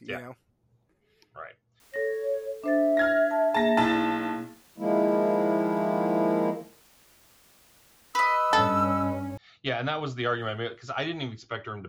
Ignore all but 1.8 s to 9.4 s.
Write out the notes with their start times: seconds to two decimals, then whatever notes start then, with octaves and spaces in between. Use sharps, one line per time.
1.94 A4 C#5 A#6
2.64 D4 C5 E5 A6
2.97 F6 G#6 A#6
3.31 A5
3.54 A#3 G#4 A5 A#6
3.77 B1 E4 A5 A6
4.78 D#3 F3 G#3 A#3 E4
8.15 B4 D#5 E6
8.53 G2 C#4 A4